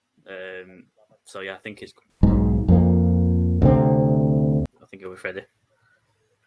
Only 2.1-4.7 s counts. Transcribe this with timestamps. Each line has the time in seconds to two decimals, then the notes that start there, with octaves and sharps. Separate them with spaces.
2.23 B1 G#2
2.68 F2 F3 A#3
3.62 D2 C3 C4